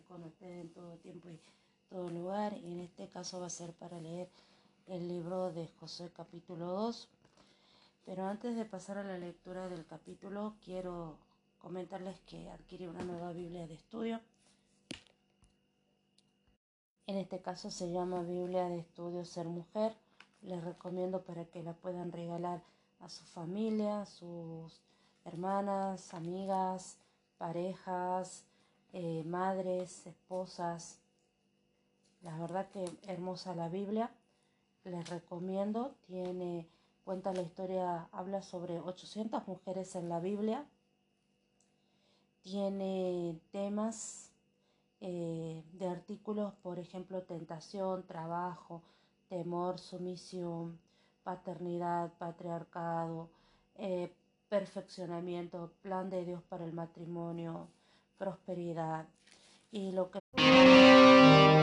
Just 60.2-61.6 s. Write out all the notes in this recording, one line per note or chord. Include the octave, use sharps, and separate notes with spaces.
D#3 C4
F#3
G3
D#3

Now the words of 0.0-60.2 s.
con ustedes en todo tiempo y todo lugar. Y en este caso va a ser para leer el libro de José capítulo 2. Pero antes de pasar a la lectura del capítulo, quiero comentarles que adquirí una nueva Biblia de estudio. En este caso se llama Biblia de Estudio Ser Mujer. Les recomiendo para que la puedan regalar a su familia, a sus hermanas, amigas, parejas, eh, madres, esposas. La verdad que hermosa la Biblia. Les recomiendo. Tiene, cuenta la historia, habla sobre 800 mujeres en la Biblia. Tiene temas eh, de artículos, por ejemplo, tentación, trabajo, temor, sumisión, paternidad, patriarcado, eh, perfeccionamiento, plan de Dios para el matrimonio, prosperidad. Y lo que